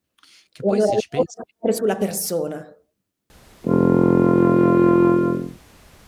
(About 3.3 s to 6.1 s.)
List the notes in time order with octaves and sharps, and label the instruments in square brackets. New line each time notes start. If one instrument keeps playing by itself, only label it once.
[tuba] F1 [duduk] F4